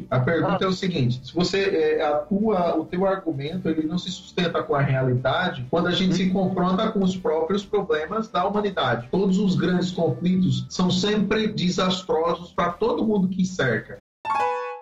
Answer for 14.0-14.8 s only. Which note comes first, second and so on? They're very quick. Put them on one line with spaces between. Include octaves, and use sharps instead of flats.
A5 C#6 G#5 B4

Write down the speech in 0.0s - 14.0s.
A pergunta ah. é o seguinte: se você é, atua, o teu argumento ele não se sustenta com a realidade quando a gente se confronta com os próprios problemas da humanidade. Todos os grandes conflitos são sempre desastrosos para todo mundo que cerca.